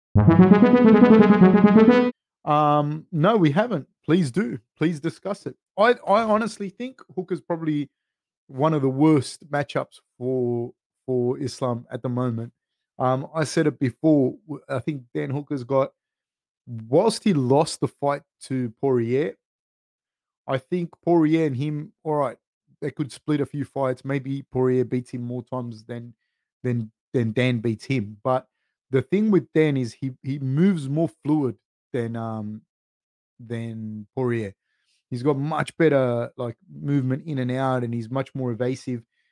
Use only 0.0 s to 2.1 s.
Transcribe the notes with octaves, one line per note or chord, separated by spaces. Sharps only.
G#2
E3
F#3
G#3
B3
B3
A3
G#3
B3
A3
G#3
G#3
F#3
G#3
G#3
A3
B3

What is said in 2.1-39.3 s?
Um, no, we haven't. Please do. Please discuss it. I I honestly think Hooker's probably one of the worst matchups for for Islam at the moment. Um, I said it before. I think Dan Hooker's got, whilst he lost the fight to Poirier, I think Poirier and him, all right, they could split a few fights. Maybe Poirier beats him more times than than than Dan beats him. But the thing with Dan is he he moves more fluid than um than Poirier. He's got much better like movement in and out, and he's much more evasive.